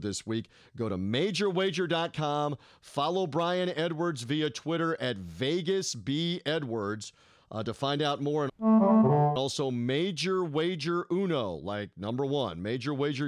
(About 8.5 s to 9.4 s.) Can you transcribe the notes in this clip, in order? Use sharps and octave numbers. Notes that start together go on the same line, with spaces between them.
A3
G3
A3
C3
D3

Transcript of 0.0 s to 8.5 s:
this week. Go to MajorWager.com. Follow Brian Edwards via Twitter at VegasBEdwards uh, to find out more and